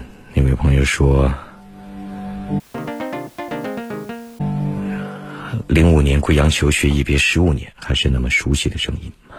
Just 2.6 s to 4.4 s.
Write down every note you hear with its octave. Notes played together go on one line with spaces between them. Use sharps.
C3 D#3 A#3
A#3 D4
C4 D#4
C3 D#3 D4 F4
D4 F4
C3 D#3 A#3 D4
G#3 C4
A#3
C3 D#3 G#3
A#3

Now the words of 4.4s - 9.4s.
零五年贵阳求学，一别十五年，还是那么熟悉的声音，